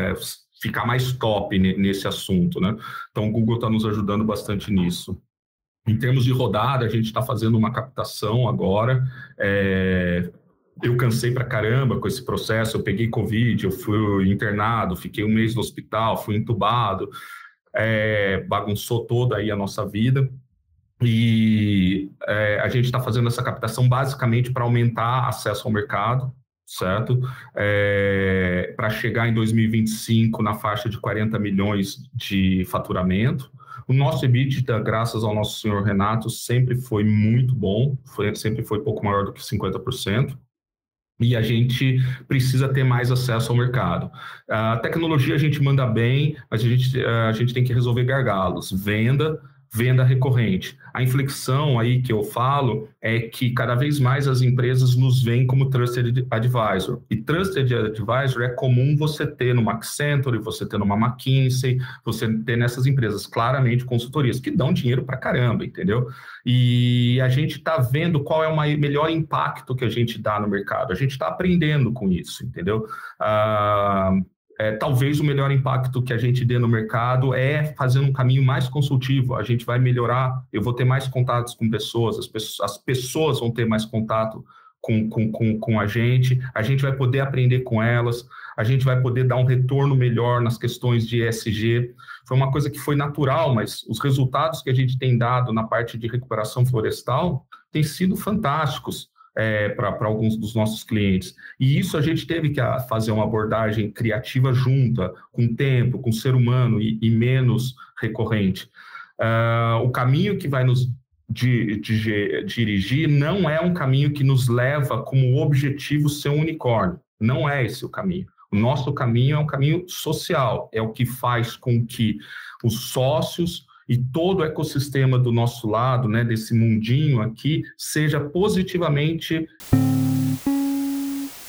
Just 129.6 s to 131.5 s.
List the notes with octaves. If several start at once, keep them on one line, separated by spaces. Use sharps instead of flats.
A2 D3 C4
C#4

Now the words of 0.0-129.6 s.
ficar mais top nesse assunto, né? Então, o Google está nos ajudando bastante nisso. Em termos de rodada, a gente está fazendo uma captação agora. É, eu cansei pra caramba com esse processo. Eu peguei Covid, eu fui internado, fiquei um mês no hospital, fui entubado, é, bagunçou toda aí a nossa vida. E é, a gente está fazendo essa captação basicamente para aumentar acesso ao mercado, certo? É, para chegar em 2025 na faixa de 40 milhões de faturamento. O nosso EBITDA, graças ao nosso senhor Renato, sempre foi muito bom, foi, sempre foi pouco maior do que 50%. e a gente precisa ter mais acesso ao mercado. A tecnologia a gente manda bem, mas a gente, a gente tem que resolver gargalos. Venda, venda recorrente. A inflexão aí que eu falo é que cada vez mais as empresas nos veem como trusted advisor. E trusted advisor é comum você ter no Accenture, você ter numa McKinsey, você ter nessas empresas claramente consultorias que dão dinheiro para caramba, entendeu? E a gente está vendo qual é o melhor impacto que a gente dá no mercado. A gente está aprendendo com isso, entendeu? Ah, é, talvez o melhor impacto que a gente dê no mercado é fazer um caminho mais consultivo. A gente vai melhorar, eu vou ter mais contatos com pessoas, as pessoas, as pessoas vão ter mais contato com, com, com, com a gente, a gente vai poder aprender com elas, a gente vai poder dar um retorno melhor nas questões de ESG. Foi uma coisa que foi natural, mas os resultados que a gente tem dado na parte de recuperação florestal têm sido fantásticos é, para alguns dos nossos clientes. E isso a gente teve que fazer uma abordagem criativa junta, com tempo, com ser humano e, e menos recorrente. Uh, o caminho que vai nos de, de, dirigir não é um caminho que nos leva como objetivo ser um unicórnio. Não é esse o caminho. O nosso caminho é um caminho social, é o que faz com que os sócios e todo o ecossistema do nosso lado, né, desse mundinho aqui, seja positivamente